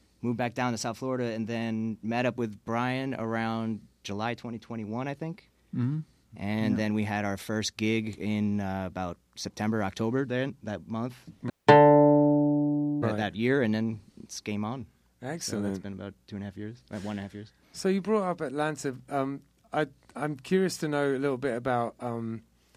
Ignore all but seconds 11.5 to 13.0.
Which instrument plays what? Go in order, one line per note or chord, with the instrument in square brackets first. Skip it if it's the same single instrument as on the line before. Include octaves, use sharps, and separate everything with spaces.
[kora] D3